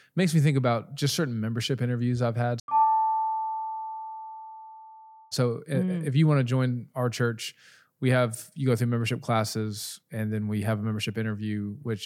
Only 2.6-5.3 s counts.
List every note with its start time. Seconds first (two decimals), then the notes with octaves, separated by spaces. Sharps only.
2.68 A5 D6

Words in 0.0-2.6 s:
makes me think about just certain membership interviews I've had.